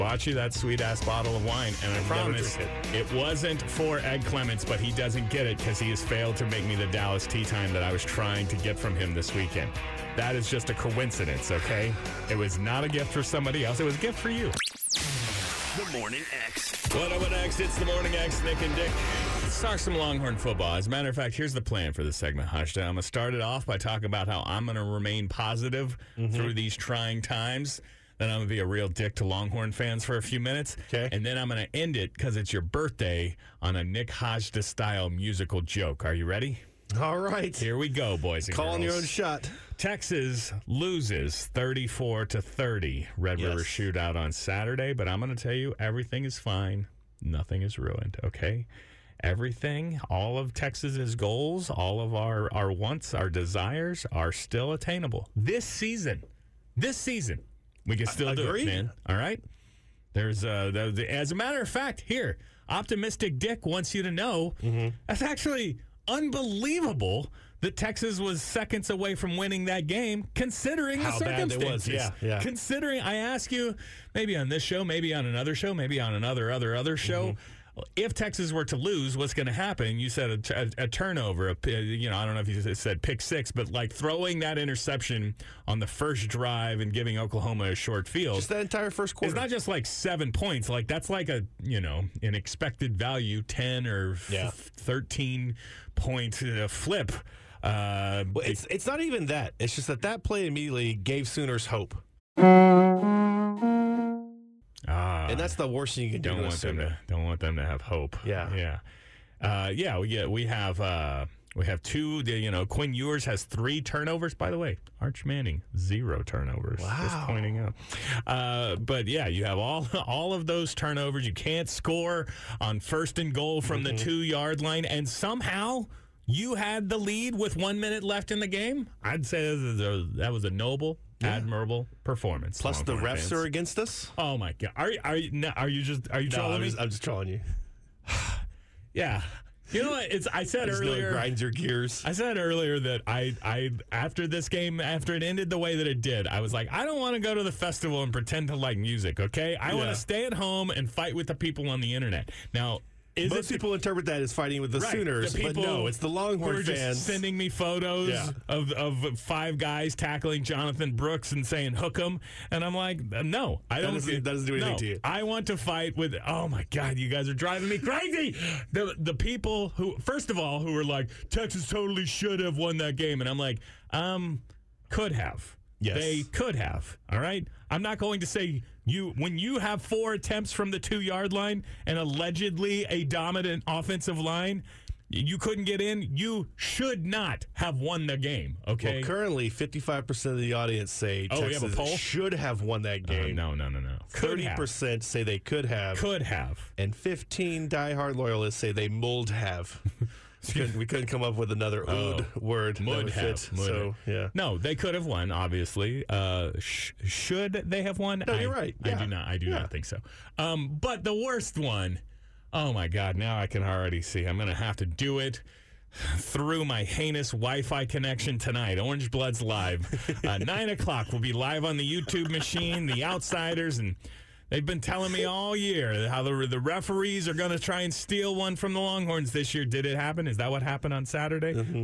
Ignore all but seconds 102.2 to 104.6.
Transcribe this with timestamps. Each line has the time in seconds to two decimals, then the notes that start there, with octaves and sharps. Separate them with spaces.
102.39 F#3
102.99 G#3
103.59 A#3